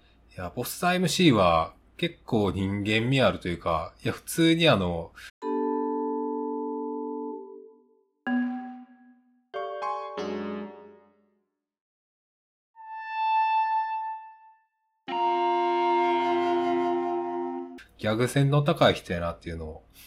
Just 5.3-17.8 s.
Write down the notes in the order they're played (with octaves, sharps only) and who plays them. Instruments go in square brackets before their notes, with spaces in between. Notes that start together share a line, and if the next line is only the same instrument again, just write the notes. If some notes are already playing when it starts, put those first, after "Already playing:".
[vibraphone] B3 D4 G4 A4 A5 B5
[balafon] B3
[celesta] G4 A4 D5 [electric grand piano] F5 C#6 [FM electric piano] G6
[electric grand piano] G#5 C6 C#6
[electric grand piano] F#2 [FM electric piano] G#3 D4 F#4
[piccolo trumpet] A5
[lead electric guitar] C4 A#5 [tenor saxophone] F4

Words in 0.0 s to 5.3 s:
いや、ボスタ MC は結構人間味あるというか、いや、普通にあの、